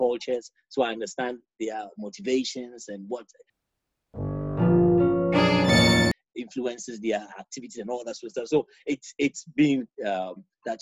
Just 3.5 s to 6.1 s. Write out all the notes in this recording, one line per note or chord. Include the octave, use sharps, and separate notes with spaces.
G1
A#2 F3 B3
B3 C#4
B1 F#2 D4 G#4
F1 D#2 A2 D#5 A6 C#7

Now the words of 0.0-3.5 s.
cultures so I understand their motivations and what